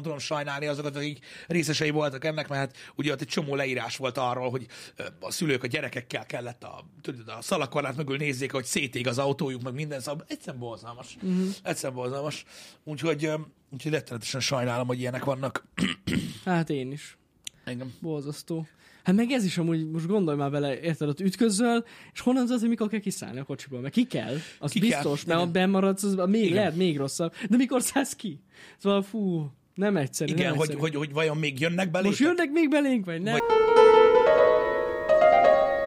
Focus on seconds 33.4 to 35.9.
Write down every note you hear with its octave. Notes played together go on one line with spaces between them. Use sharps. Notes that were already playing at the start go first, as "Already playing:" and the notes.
Already playing: A#4
A4
A#4
A4 B4
A#4
A4
A#4
A4 B4
C#5 D#5
C#5 D#5
C#5 D#5
D#5 F5
F5 G5
C#5 D#5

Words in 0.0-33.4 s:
tudom sajnálni azokat, akik részesei voltak ennek, mert hát ugye ott egy csomó leírás volt arról, hogy a szülők a gyerekekkel kellett a, tudod, a szalakorlát mögül nézzék, hogy szétég az autójuk, meg minden, szóval egyszerűen borzalmas. Uh-huh. Egyszerűen borzalmas. Úgyhogy, úgyhogy rettenetesen sajnálom, hogy ilyenek vannak. Hát én is. Engem. Borzasztó. Hát meg ez is amúgy, most gondolj már bele, érted, ott ütközöl, és honnan tudod, hogy mikor kell kiszállni a kocsiból? Mert ki kell, az Ki ki kell, biztos, mert ha igen. benn maradsz, az még Igen. lehet még rosszabb. De mikor szállsz ki? Szóval fú, nem egyszerű. Igen, nem hogy, egyszerű. hogy, hogy vajon még jönnek belétek? Most jönnek még belénk, vagy nem?